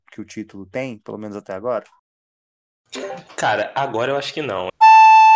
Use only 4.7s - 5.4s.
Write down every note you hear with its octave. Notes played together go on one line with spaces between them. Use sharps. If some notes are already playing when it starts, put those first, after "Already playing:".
A5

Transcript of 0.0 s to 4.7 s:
que o título tem, pelo menos até agora? Cara, agora eu acho que não,